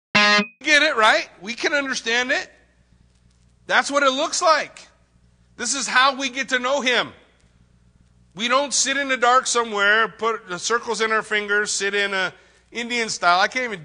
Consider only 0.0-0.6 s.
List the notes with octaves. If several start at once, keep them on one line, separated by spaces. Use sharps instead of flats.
G#3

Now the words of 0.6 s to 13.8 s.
get it, right? We can understand it. That's what it looks like. This is how we get to know Him. We don't sit in the dark somewhere, put the circles in our fingers, sit in a Indian style. I can't even